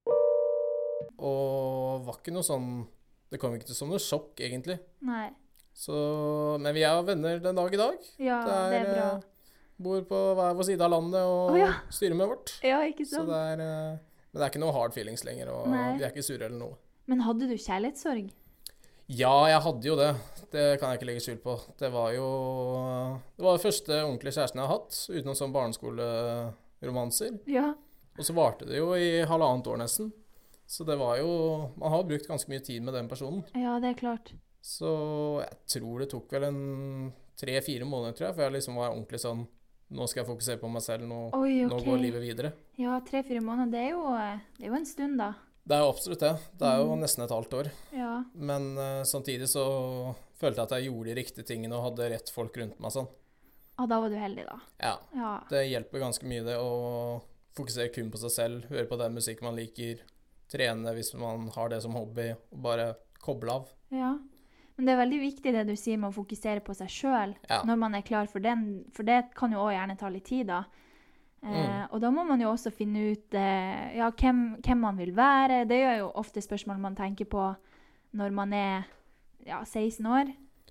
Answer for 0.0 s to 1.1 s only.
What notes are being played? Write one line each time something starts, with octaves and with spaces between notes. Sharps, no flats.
A#4 B4 D5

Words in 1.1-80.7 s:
Og var ikke noe sånn Det kom ikke som noe sjokk, egentlig. Nei. Så, men vi er venner den dag i dag. Ja, det er, bra. eh, Bor på hver vår side av landet og oh, ja. styrer med vårt. Ja, ikke Så sant? det er eh, Men det er ikke noe hard feelings lenger, og Nei. vi er ikke sure eller noe. Men hadde du kjærlighetssorg? Ja, jeg hadde jo det. Det kan jeg ikke legge skjul på. Det var jo Det var den første ordentlige kjæresten jeg har hatt, utenom sånn barneskoleromanser. Ja. Og så varte det jo i halvannet år nesten. Så det var jo Man har brukt ganske mye tid med den personen. Ja, det er klart. Så jeg tror det tok vel en tre-fire måneder, tror jeg, før jeg liksom var ordentlig sånn Nå skal jeg fokusere på meg selv, nå, Oi, nå går livet videre. Ja, tre-fire måneder, det er, jo, det er jo en stund, da. Det er jo absolutt det. Det er jo Mm. nesten et halvt år. Ja. Men uh, samtidig så følte jeg at jeg gjorde de riktige tingene og hadde rett folk rundt meg sånn. Og da var du heldig, da. Ja. Ja. Det hjelper ganske mye, det å fokusere kun på seg selv, høre på den musikken man liker, trene hvis man har det som hobby, og bare koble av. ja. Men det er veldig viktig det du sier med å fokusere på seg sjøl Ja. når man er klar for den, for det kan jo òg gjerne ta litt tid, da. Eh, Mm. og da må man jo også finne ut eh, ja, hvem, hvem man vil være. Det er jo ofte spørsmål man tenker på når man er ja, 16 år.